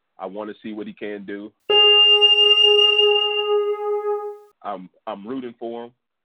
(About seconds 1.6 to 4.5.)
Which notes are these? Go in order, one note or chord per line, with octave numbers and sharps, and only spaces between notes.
G#4 F7